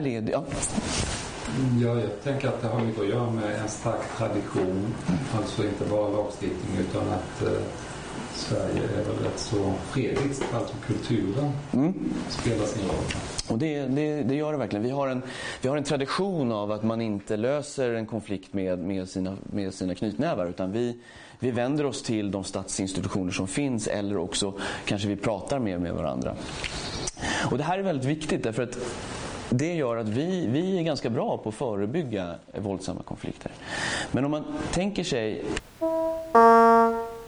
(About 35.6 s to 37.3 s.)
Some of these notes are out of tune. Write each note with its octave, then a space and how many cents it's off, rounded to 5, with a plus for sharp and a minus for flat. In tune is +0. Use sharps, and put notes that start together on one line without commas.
E4 -25
A#3 -25